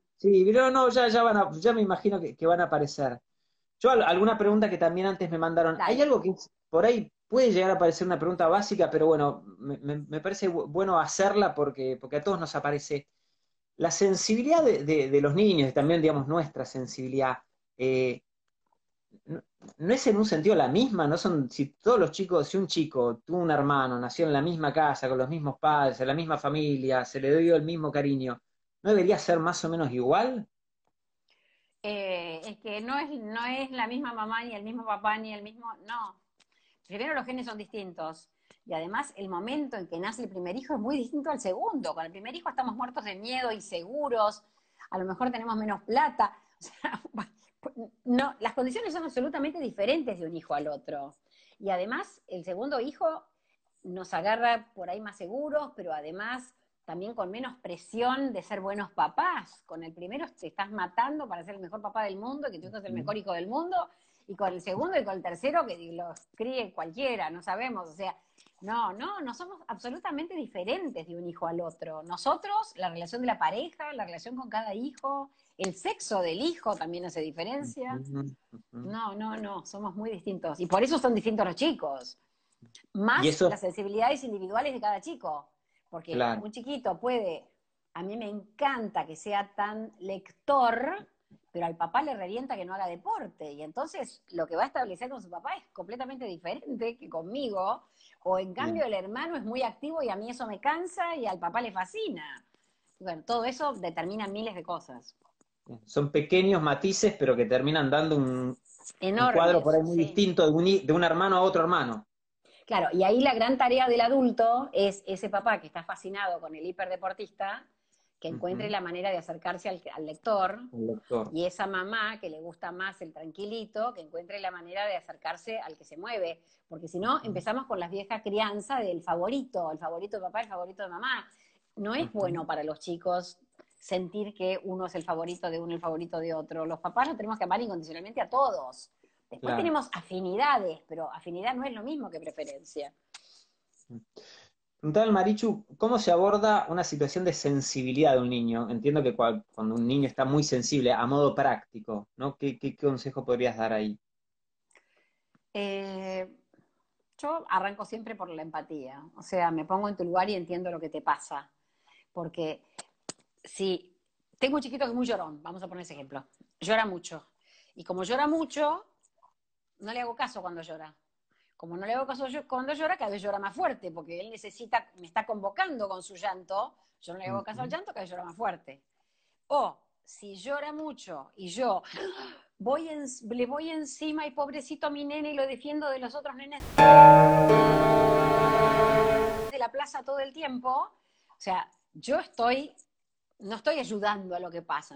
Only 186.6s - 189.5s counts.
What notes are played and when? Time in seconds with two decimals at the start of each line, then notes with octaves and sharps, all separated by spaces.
186.78 D#3 C#5 D5 A5
187.49 C#3 A3 G4 A4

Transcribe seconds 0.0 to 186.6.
Sí, pero no, ya, ya, van a, ya me imagino que, van a aparecer. Yo alguna pregunta que también antes me mandaron. Hay algo que por ahí puede llegar a parecer una pregunta básica, pero bueno, me, me parece bueno hacerla porque, porque a todos nos aparece la sensibilidad de, los niños y también, digamos, nuestra sensibilidad, eh, no, es en un sentido la misma, no son, si todos los chicos, si un chico tuvo un hermano, nació en la misma casa, con los mismos padres, en la misma familia, se le dio el mismo cariño, ¿no debería ser más o menos igual? Eh, es que no es, no es la misma mamá, ni el mismo papá, ni el mismo, no. Primero los genes son distintos. Y además el momento en que nace el primer hijo es muy distinto al segundo. Con el primer hijo estamos muertos de miedo, inseguros, a lo mejor tenemos menos plata. O sea, no, las condiciones son absolutamente diferentes de un hijo al otro. Y además el segundo hijo nos agarra por ahí más seguros, pero además también con menos presión de ser buenos papás. Con el primero te estás matando para ser el mejor papá del mundo, que tú eres el mejor hijo del mundo, y con el segundo y con el tercero que los críe cualquiera, no sabemos, o sea, no, no, no somos absolutamente diferentes de un hijo al otro. Nosotros, la relación de la pareja, la relación con cada hijo, el sexo del hijo también hace diferencia. No, no, no, somos muy distintos. Y por eso son distintos los chicos. Más las sensibilidades individuales de cada chico. Porque un chiquito puede, a mí me encanta que sea tan lector, pero al papá le revienta que no haga deporte. Y entonces lo que va a establecer con su papá es completamente diferente que conmigo. O en cambio el hermano es muy activo y a mí eso me cansa y al papá le fascina. Bueno, todo eso determina miles de cosas. Son pequeños matices, pero que terminan dando un, cuadro por ahí muy distinto de un, de un hermano a otro hermano. Claro, y ahí la gran tarea del adulto es ese papá que está fascinado con el hiperdeportista, que encuentre la manera de acercarse al, lector, y esa mamá que le gusta más el tranquilito, que encuentre la manera de acercarse al que se mueve, porque si no empezamos con la vieja crianza del favorito, el favorito de papá, el favorito de mamá. No es bueno para los chicos sentir que uno es el favorito de uno, el favorito de otro. Los papás nos tenemos que amar incondicionalmente a todos. Después tenemos afinidades, pero afinidad no es lo mismo que preferencia. Preguntaba Marichu, ¿cómo se aborda una situación de sensibilidad de un niño? Entiendo que cuando un niño está muy sensible, a modo práctico, ¿no? ¿Qué, consejo podrías dar ahí? Eh, yo arranco siempre por la empatía, o sea, me pongo en tu lugar y entiendo lo que te pasa. Porque si tengo un chiquito que es muy llorón, vamos a poner ese ejemplo, llora mucho. Y como llora mucho, no le hago caso cuando llora como no le hago caso cuando llora, cada vez llora más fuerte, porque él necesita, me está convocando con su llanto, yo no le hago caso al llanto, cada vez llora más fuerte. O si llora mucho y yo voy le voy encima y pobrecito a mi nene y lo defiendo de los otros nenes